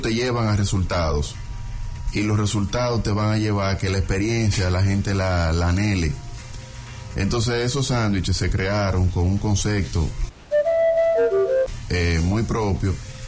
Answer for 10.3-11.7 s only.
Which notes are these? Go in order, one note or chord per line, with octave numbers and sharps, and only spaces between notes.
D5
E5
E5
A#4
G4
C5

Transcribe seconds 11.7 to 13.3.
eh, muy propio